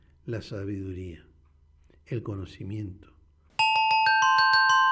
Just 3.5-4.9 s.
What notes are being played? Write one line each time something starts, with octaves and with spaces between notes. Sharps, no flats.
A5 F7
A5
A5
G6
C6
G6
G6
C6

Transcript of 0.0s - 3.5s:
la sabiduría, el conocimiento,